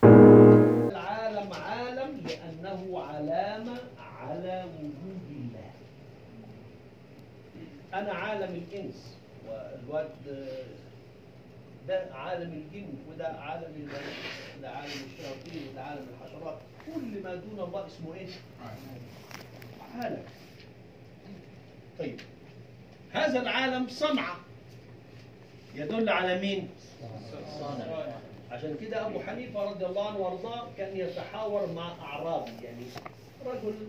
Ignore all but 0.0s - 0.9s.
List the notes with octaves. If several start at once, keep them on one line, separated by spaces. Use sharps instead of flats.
A#2 G#3 B3 D#4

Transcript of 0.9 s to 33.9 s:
العالم عالم؟ لأنه علامه على وجود الله. أنا عالم الإنس والواد ده عالم الجن وده عالم وده عالم الشياطين وده عالم الحشرات. كل ما دون الله اسمه إيه عالم. طيب. هذا العالم صنعه يدل على مين؟ عشان كده أبو حنيفة رضي الله عنه وأرضاه كان يتحاور مع أعرابي يعني رجل